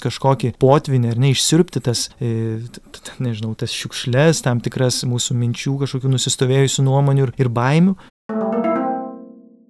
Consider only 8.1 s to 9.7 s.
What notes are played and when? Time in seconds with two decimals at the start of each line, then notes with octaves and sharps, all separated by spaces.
8.29 A3
8.41 G3
8.52 A#3
8.64 E4
8.76 C4